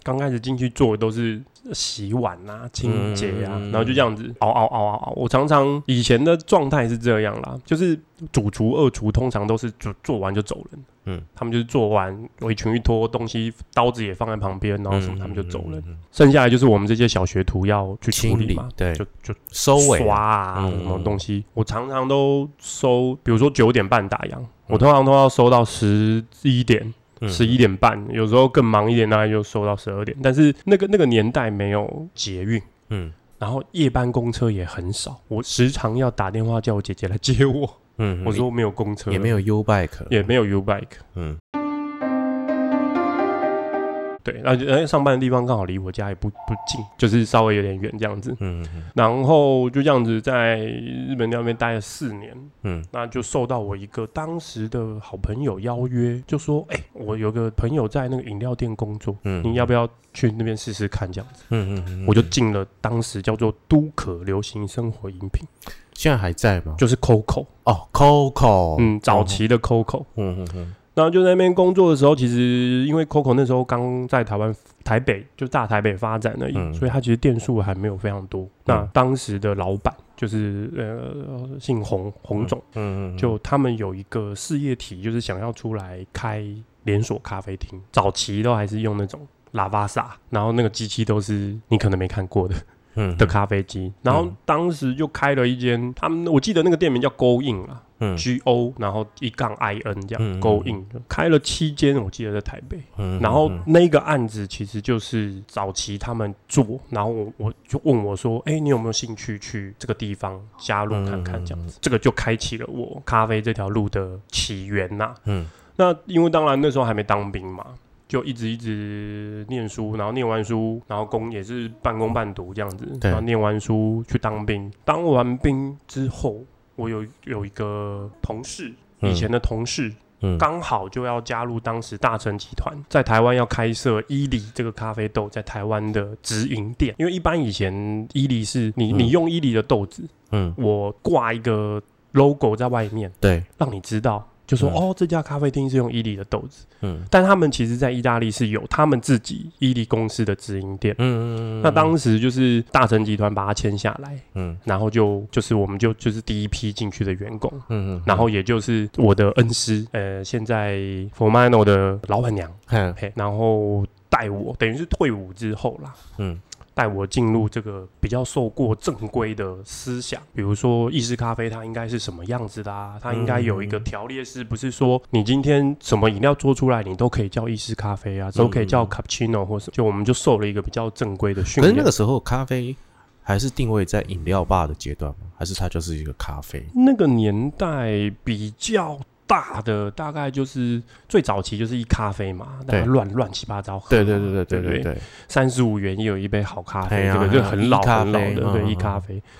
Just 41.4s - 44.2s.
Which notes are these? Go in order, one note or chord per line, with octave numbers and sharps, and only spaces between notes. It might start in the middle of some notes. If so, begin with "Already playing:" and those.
D4
C4 D#4
C4 D#4
D4
D4 F4
D#4 G4
D#4 G4
D#4 G4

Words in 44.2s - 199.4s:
对，然后就哎上班的地方刚好离我家也不不近，就是稍微有点远这样子。嗯嗯然后就这样子在日本那边待了四年，嗯。那就受到我一个当时的好朋友邀约，就说：“哎、我有个朋友在那个饮料店工作，嗯你要不要去那边试试看？”这样子，嗯嗯嗯，我就进了当时叫做都可流行生活饮品，现在还在吗？就是 COCO，哦，Coco，嗯，早，期的 COCO。嗯嗯嗯然后就在那边工作的时候，其实因为 COCO 那时候刚在台湾台北就大台北发展而已，嗯所以它其实店数还没有非常多。那当时的老板就是呃姓洪洪总。嗯嗯，就他们有一个事业体，就是想要出来开连锁咖啡厅。早期都还是用那种喇叭萨，然后那个机器都是你可能没看过的嗯。的咖啡机。然后当时就开了一间，他们我记得那个店名叫 Go In 啦嗯，G O，然后一杠 I N 这样、嗯 Go In，开了七间，我记得在台北。嗯然后那个案子其实就是早期他们做，然后我我就问我说：“哎、你有没有兴趣去这个地方加入看看？”这样子，这个就开启了我咖啡这条路的起源呐、嗯。那因为当然那时候还没当兵嘛，就一直一直念书，然后念完书，然后工也是半工半读这样子，对。然后念完书去当兵，当完兵之后，我有有一个同事，以前的同事。嗯。刚好就要加入当时大成集团在台湾要开设伊犁这个咖啡豆在台湾的直营店，因为一般以前伊犁是你嗯。你用伊犁的豆子，嗯。我挂一个 logo 在外面，对。让你知道，就说、嗯。哦这家咖啡厅是用伊利的豆子，嗯。但他们其实在意大利是有他们自己伊利公司的直营店。嗯嗯那当时就是大成集团把它签下来，嗯。然后就就是我们就就是第一批进去的员工，嗯然后也就是我的恩师，呃，现在 Formano 的老板娘，嗯嘿，然后带我，等于是退伍之后啦，嗯 带我进入这个比较受过正规的思想，比如说意式咖啡它应该是什么样子的啊，它应该有一个条列式，不是说你今天什么饮料做出来你都可以叫意式咖啡啊，都可以叫 cappuccino 或什么，就我们就受了一个比较正规的训练可是那个。时候咖啡还是定位在饮料吧的阶段吗？还是它就是一个咖啡？那个年代比较大的大概就是最早期就是一咖啡嘛，对，乱乱七八糟喝，对对对对对对对，三十五元也有一杯好咖啡，这个就很老很老的，对，一咖啡。